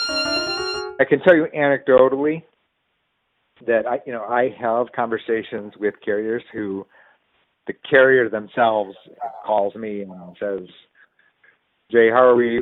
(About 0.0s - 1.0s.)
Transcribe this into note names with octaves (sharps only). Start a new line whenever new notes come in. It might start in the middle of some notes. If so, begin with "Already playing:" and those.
Already playing: F6
C#4 D#4
D4 E4
D#4 F4
F4 G4
F#4 G#4
F#4 G#4